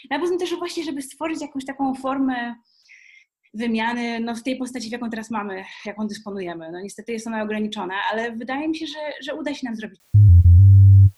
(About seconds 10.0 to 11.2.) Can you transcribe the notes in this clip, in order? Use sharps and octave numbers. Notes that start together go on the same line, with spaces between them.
G#2
F2
F2
G2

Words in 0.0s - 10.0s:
A poza tym też właśnie, żeby stworzyć jakąś taką formę wymiany no, w tej postaci, w jaką teraz mamy, jaką dysponujemy. No, niestety jest ona ograniczona, ale wydaje mi się, że, że uda się nam zrobić